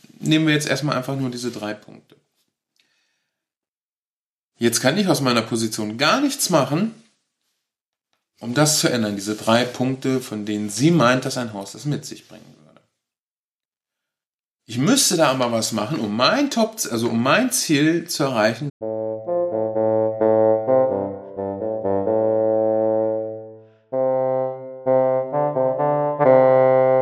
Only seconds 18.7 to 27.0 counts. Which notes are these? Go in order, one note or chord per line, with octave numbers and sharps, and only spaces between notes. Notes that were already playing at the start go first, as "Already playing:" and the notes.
A2
F3
A2
A2
A2
C3
G2
G2
A2
G2
A2
C3
C3
D3
C3
D3
D3
C3